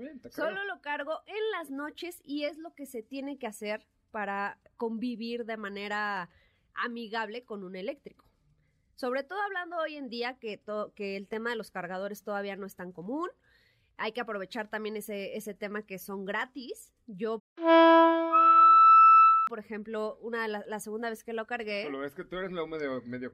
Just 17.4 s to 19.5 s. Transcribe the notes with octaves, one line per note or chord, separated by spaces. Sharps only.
E4
E6